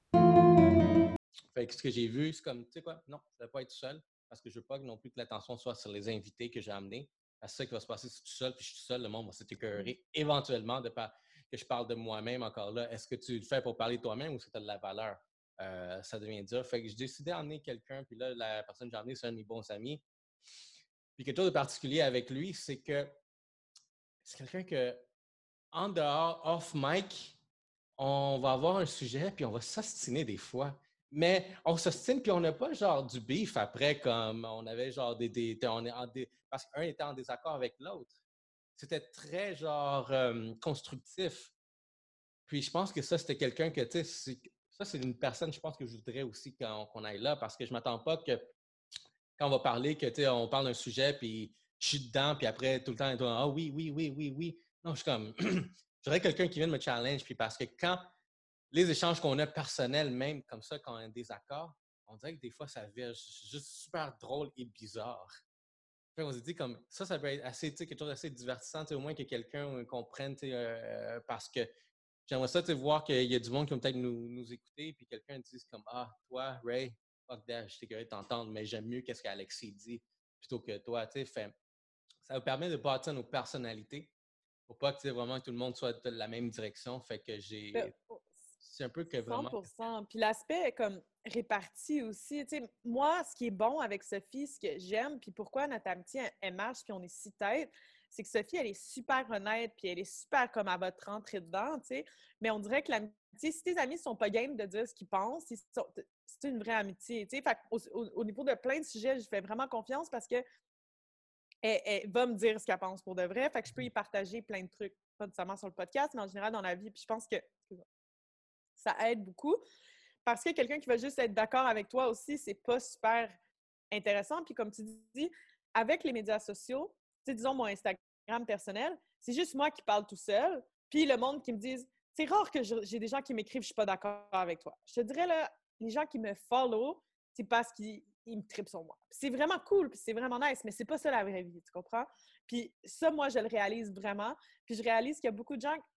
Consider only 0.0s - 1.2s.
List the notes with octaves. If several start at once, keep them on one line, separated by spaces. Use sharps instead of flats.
E3 A3 F4
F4
F#2 E4
E4
D#4
E4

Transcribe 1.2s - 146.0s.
Fait que ce que j'ai vu, c'est comme, tu sais quoi, non, je ne vais pas être seul parce que je ne veux pas non plus que l'attention soit sur les invités que j'ai amenés. C'est ça qui va se passer si je suis seul, puis je suis seul, le monde va s'écœurer mmh. éventuellement de que je parle de moi-même encore là. Est-ce que tu le fais pour parler de toi-même ou que tu as de la valeur? Euh, ça devient dur. Fait que j'ai décidé d'emmener quelqu'un, puis là, la personne que j'ai emmenée, c'est un de mes bons amis. Puis quelque chose de particulier avec lui, c'est que c'est quelqu'un que, en dehors, off mic, on va avoir un sujet, puis on va s'ostiner des fois. Mais on s'ostine, puis on n'a pas genre du beef après, comme on avait genre des. des, on est en parce qu'un était en désaccord avec l'autre. C'était très genre euh, constructif. Puis je pense que ça, c'était quelqu'un que, tu sais, ça, c'est une personne, je pense, que je voudrais aussi qu'on aille là, parce que je m'attends pas que quand on va parler, que, tu sais, on parle d'un sujet, puis je suis dedans, puis après, tout le temps, ah oui, oui, oui, oui, oui. Non, je suis comme, j'aurais quelqu'un qui vient me challenge, puis parce que quand les échanges qu'on a personnels, même comme ça, quand on a un désaccord, on dirait que des fois, ça vient juste super drôle et bizarre. Puis on s'est dit comme ça, ça peut être assez, quelque chose d'assez divertissant, au moins que quelqu'un comprenne, euh, parce que j'aimerais ça voir qu'il y a du monde qui va peut-être nous, nous, écouter, puis quelqu'un dise comme Ah, toi, Ray, fuck that, je t'ai curieux de t'entendre, mais j'aime mieux qu'est-ce qu'Alexis dit plutôt que toi. Fait, ça vous permet de bâtir nos personnalités pour pas que vraiment tout le monde soit de la même direction. Fait que j'ai. C'est un peu que vraiment. 100 Puis l'aspect comme réparti aussi. Tu sais, moi, ce qui est bon avec Sophie, ce que j'aime, puis pourquoi notre amitié, elle marche, puis on est si tête, c'est que Sophie, elle est super honnête, puis elle est super comme va te rentrer dedans, tu sais. Mais on dirait que l'amitié, si tes amis ne sont pas game de dire ce qu'ils pensent, c'est une vraie amitié, tu sais. Fait au, au, niveau de plein de sujets, je fais vraiment confiance parce que elle, va me dire ce qu'elle pense pour de vrai. Fait que je peux y partager plein de trucs, pas nécessairement sur le podcast, mais en général dans la vie. Puis je pense que ça aide beaucoup. Parce que quelqu'un qui va juste être d'accord avec toi aussi, c'est pas super intéressant. Puis comme tu dis, avec les médias sociaux, disons mon Instagram personnel, c'est juste moi qui parle tout seul. Puis le monde qui me dit, c'est rare que j'ai des gens qui m'écrivent, je suis pas d'accord avec toi. Je te dirais, là, les gens qui me follow, c'est parce qu'ils me tripent sur moi. C'est vraiment cool, puis c'est vraiment nice, mais c'est pas ça la vraie vie, tu comprends? Puis ça, moi, je le réalise vraiment. Puis je réalise qu'il y a beaucoup de gens